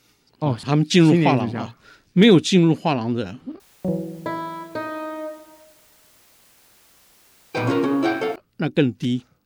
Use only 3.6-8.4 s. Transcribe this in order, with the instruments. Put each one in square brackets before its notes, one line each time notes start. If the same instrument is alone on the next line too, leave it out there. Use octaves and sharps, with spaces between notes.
[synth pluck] E3 F#3
[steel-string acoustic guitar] E4
D#4
[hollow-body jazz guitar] B1 F#2 A#2 D#4 B4 G5
C#4 F4 G4 A#4
C#3 C#4
E4 C#5 F#5 G5
A4 F5